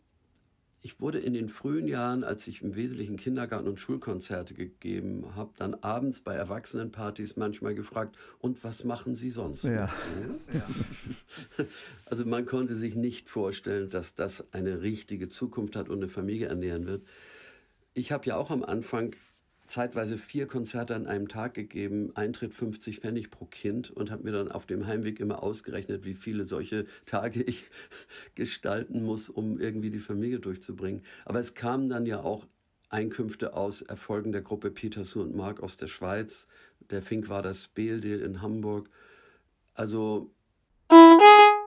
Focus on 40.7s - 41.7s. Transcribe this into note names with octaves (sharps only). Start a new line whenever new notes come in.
E4
G#4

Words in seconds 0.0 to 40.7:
Ich wurde in den frühen Jahren, als ich im Wesentlichen Kindergarten- und Schulkonzerte gegeben habe, dann abends bei Erwachsenenpartys manchmal gefragt, und was machen Sie sonst? Ja. ja. Also man konnte sich nicht vorstellen, dass das eine richtige Zukunft hat und eine Familie ernähren wird. Ich habe ja auch am Anfang zeitweise vier Konzerte an einem Tag gegeben, Eintritt 50 Pfennig pro Kind und habe mir dann auf dem Heimweg immer ausgerechnet, wie viele solche Tage ich gestalten muss, um irgendwie die Familie durchzubringen. Aber es kamen dann ja auch Einkünfte aus Erfolgen der Gruppe Petersu und Mark aus der Schweiz, der Fink war das Speeldeel in Hamburg. Also